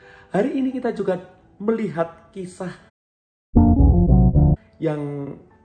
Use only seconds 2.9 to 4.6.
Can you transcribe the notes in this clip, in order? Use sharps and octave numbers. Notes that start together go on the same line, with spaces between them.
D#1 F2 A#3 D4
B1 E2 A#2 C#4
F#1 F3
A#1 C3 E3 F#3
E1 D2 D3 F3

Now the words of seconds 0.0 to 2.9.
Hari ini kita juga melihat kisah